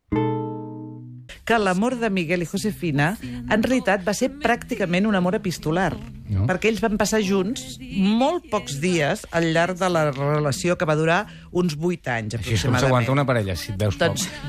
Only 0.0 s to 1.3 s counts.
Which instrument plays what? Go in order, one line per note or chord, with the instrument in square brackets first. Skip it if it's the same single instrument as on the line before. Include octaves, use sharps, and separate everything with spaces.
[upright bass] B2 [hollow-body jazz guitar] G#3 A4 [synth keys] D#4